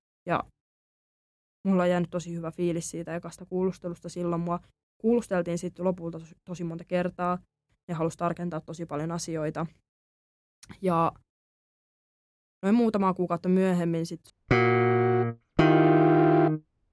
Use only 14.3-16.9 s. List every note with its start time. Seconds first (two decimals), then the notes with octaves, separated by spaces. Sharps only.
14.51 A#2 F#4
15.59 D#3 E4 F4 G4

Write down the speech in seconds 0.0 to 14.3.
Ja mulla on jäänyt tosi hyvä fiilis siitä ekasta kuulustelusta silloin. Mua kuulusteltiin sitten lopulta tosi, monta kertaa. Ne halusi tarkentaa tosi paljon asioita. Ja noin muutamaa kuukautta myöhemmin sitten